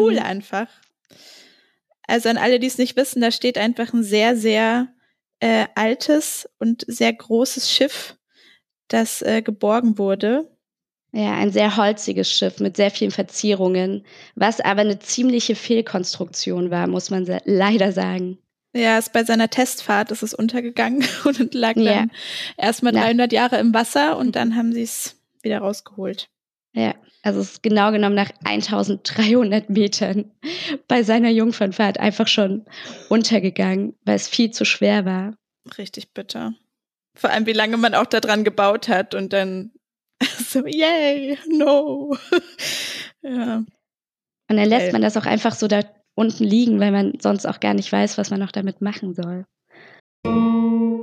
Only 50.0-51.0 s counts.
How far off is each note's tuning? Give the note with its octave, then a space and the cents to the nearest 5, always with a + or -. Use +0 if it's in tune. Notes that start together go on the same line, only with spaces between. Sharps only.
A#3 -40 A#4 +0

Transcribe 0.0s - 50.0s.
cool einfach. Also an alle, die es nicht wissen, da steht einfach ein sehr, sehr äh, altes und sehr großes Schiff, das äh, geborgen wurde. Ja, ein sehr holziges Schiff mit sehr vielen Verzierungen, was aber eine ziemliche Fehlkonstruktion war, muss man leider sagen. Ja, es bei seiner Testfahrt ist es untergegangen und lag ja. dann erstmal 300 Jahre im Wasser und dann haben sie es wieder rausgeholt. Ja, also es ist genau genommen nach 1300 Metern bei seiner Jungfernfahrt einfach schon untergegangen, weil es viel zu schwer war. Richtig bitter. Vor allem, wie lange man auch daran gebaut hat und dann so, yay, no. ja. Und dann lässt man das auch einfach so da unten liegen, weil man sonst auch gar nicht weiß, was man noch damit machen soll.